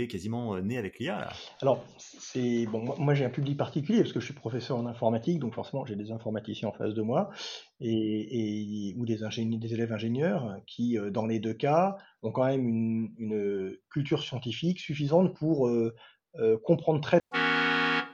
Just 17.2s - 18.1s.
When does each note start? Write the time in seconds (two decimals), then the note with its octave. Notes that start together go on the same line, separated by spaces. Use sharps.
17.33 E3 B3 C#4 F#4 A#4